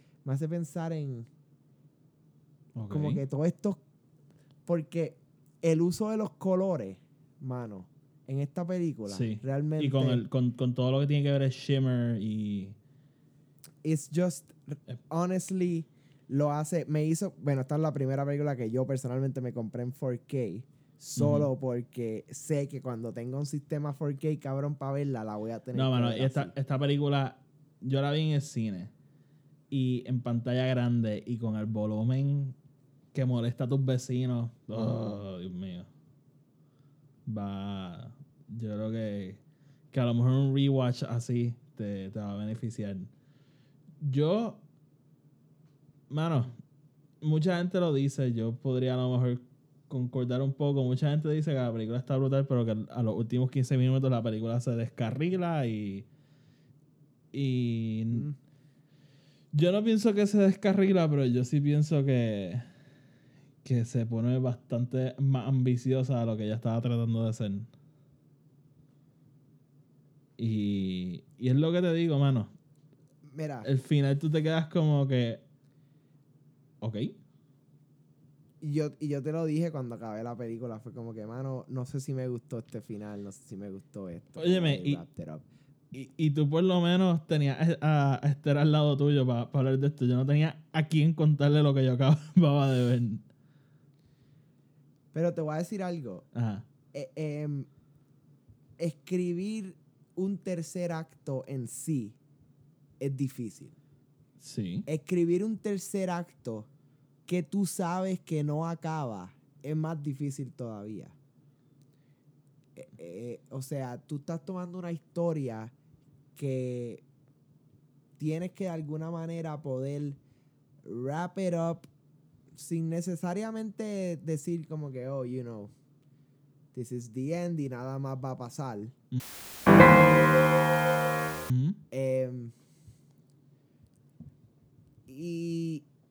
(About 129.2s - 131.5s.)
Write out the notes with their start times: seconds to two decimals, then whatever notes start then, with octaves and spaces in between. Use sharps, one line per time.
129.66 G1 E3 G3
129.80 D#2 C5 B5 B6